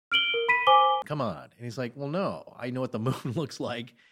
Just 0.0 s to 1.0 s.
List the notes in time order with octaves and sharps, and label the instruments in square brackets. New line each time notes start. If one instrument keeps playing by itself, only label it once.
[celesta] F6 D7 F#7 G7
A#4
B5 B6 D#7
C5 G#5 D6 G7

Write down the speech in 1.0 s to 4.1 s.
Come on," and he's like, "Well, no, I know what the moon looks like.